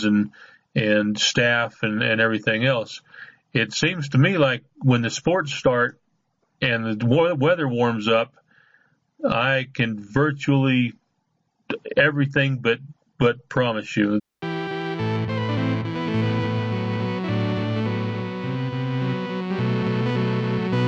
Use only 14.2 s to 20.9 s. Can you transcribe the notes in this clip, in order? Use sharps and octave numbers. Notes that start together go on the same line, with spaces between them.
E3 G4
E3
A2 A4
A2 C5
B4
D4
E3 C4
E3
B3
A3
A2
B3
A2
F#3
F#3
E4
A2 D4
A2
A3
F#3 B3
F#3
C3
C3
F#3
F#3
G3
B2 A3
B2
B3
F#3 A3
F#3
B2 B3